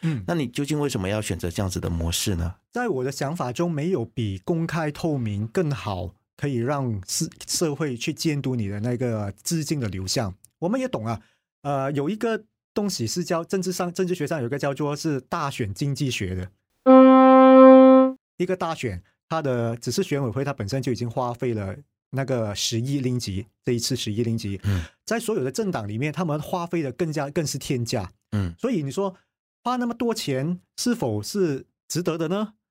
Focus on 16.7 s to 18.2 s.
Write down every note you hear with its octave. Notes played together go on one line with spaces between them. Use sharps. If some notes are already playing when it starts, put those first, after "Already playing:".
C4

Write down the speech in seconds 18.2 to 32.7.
一个大选，它的只是选委会它本身就已经花费了。那个十亿令吉，这一次十亿令吉，嗯，在所有的政党里面，他们花费的更加更是天价，嗯，所以你说花那么多钱是否是值得的呢？